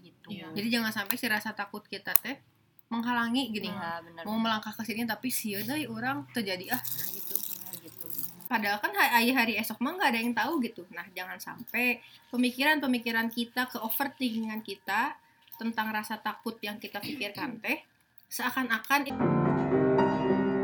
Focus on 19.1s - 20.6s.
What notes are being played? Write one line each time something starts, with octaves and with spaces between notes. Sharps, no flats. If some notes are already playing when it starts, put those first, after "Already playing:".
Already playing: F1 G5
D#2 D3 F3
C2
C3 D#3
C2 A#5
C3
G3